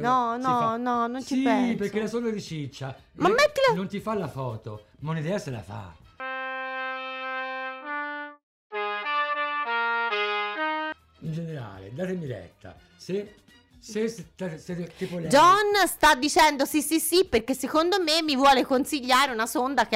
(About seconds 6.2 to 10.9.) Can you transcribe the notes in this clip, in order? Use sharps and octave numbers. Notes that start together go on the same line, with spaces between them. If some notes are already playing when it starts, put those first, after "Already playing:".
Already playing: C4
D4
G#3 G#4
D4 D5
D4 D5
A#3 A#4
G#3 G#4
D#4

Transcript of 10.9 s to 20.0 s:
In generale, datemi retta. Se, se, se, se-. John sta dicendo sì, sì, sì, perché secondo me mi vuole consigliare una sonda che